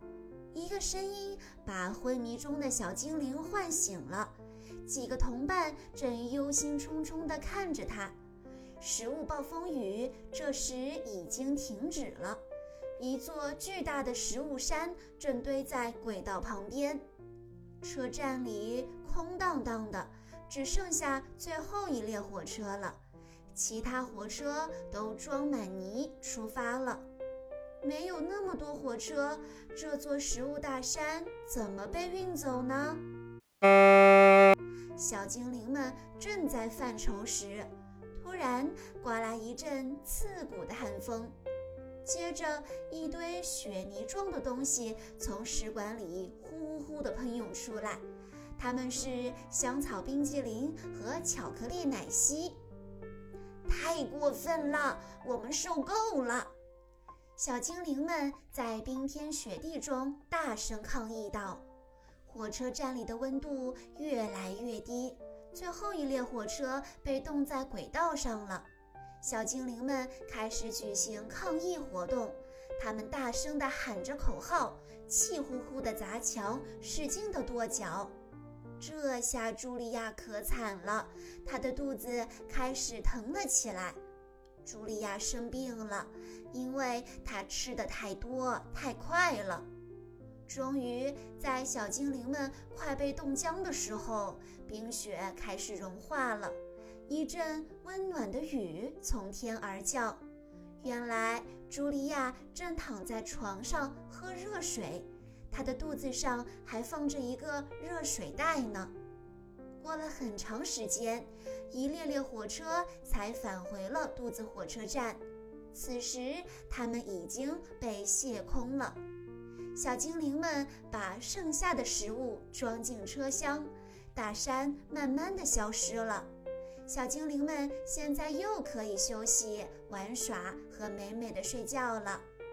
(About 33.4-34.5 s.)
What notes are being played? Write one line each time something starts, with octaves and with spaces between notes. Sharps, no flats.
G3